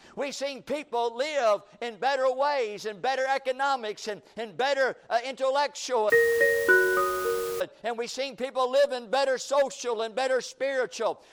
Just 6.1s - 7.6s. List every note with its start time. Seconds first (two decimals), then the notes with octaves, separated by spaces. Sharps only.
6.12 A#4 A#6
6.41 C#5 A#6
6.68 F#4 F#6
6.97 C#5 D#6
7.25 A#4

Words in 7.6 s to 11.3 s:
And, and we've seen people live in better social and better spiritual.